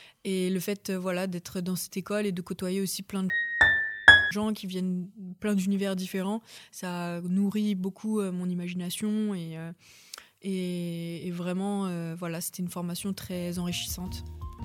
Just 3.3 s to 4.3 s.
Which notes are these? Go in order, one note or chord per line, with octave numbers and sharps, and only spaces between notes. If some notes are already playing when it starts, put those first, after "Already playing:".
Already playing: A#6
A6
G#6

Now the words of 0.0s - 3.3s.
et le fait euh, voilà d'être dans cette école et de côtoyer aussi plein de